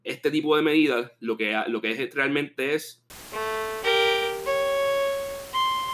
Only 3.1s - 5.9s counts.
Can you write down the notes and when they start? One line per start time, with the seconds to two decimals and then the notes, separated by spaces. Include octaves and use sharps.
3.32 A3
3.84 G4 A#4
4.46 C#5
5.53 C6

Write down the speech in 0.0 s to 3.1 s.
este tipo de medidas lo que, lo que es realmente es